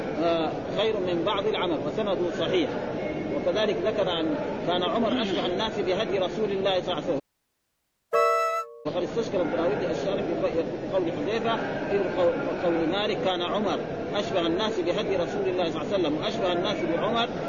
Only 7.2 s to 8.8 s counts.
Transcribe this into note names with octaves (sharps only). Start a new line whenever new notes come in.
A#4 D5 E5 C#6 E6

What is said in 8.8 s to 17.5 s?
وقد استشكل الدراويدي الشارع في قول حذيفة في قول مالك كان عمر. أشبه الناس بهدي رسول الله صلى الله عليه وسلم وأشبه الناس بعمر